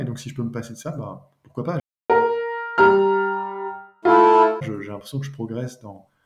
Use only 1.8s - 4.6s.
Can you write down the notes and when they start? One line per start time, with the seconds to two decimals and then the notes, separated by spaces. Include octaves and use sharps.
2.10 A#4
2.78 G3 A#5 F6
4.05 A3 E4 F4